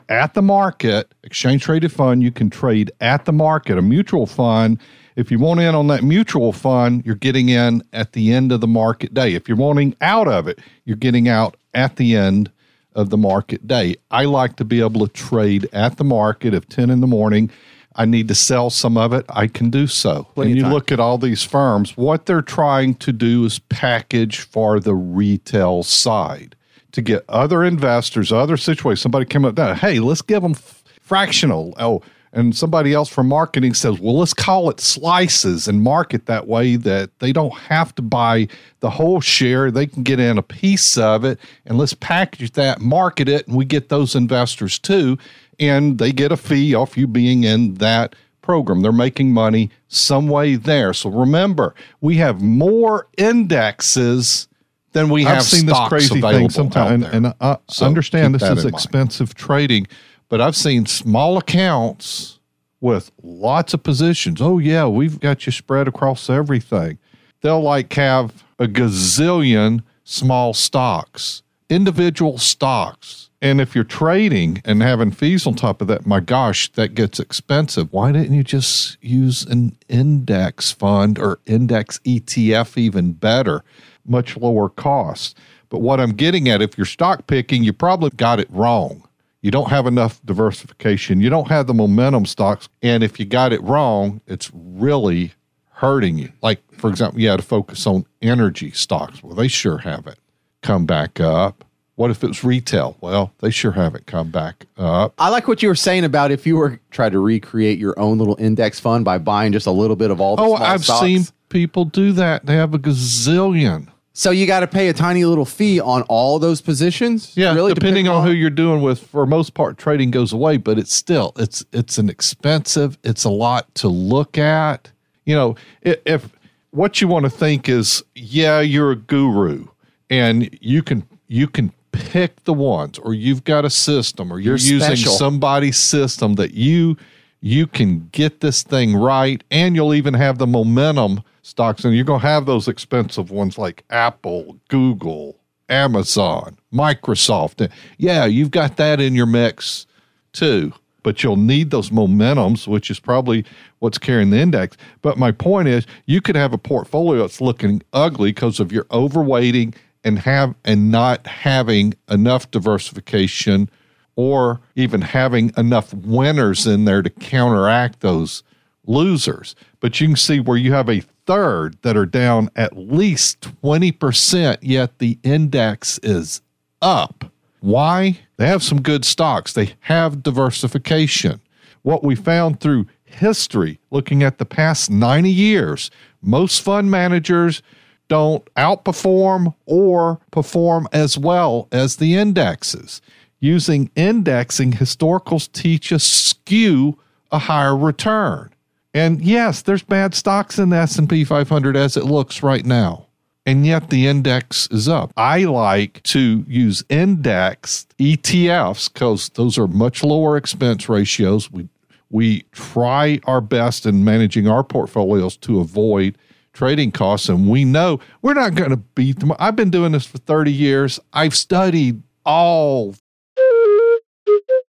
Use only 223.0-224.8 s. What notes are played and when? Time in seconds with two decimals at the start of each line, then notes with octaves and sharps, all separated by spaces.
223.38 C5
223.51 A#4
223.65 G#4
223.79 A#4
224.27 G#4
224.49 C5